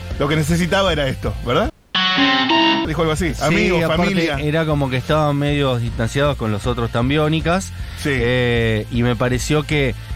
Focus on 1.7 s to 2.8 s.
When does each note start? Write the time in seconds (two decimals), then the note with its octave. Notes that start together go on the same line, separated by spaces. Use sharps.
1.95 F#3
2.18 C3 C#4
2.50 C#2 E4 A#5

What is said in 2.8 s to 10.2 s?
Dijo algo así. Amigos, Sí, aparte familia. Era como que estaban medio distanciados con los otros tan biónicas. Sí. Eh, y me pareció que